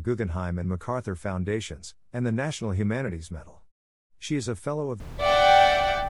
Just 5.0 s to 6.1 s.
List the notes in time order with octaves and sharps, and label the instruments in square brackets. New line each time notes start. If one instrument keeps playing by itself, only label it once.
[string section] D5 E5 F#5 G5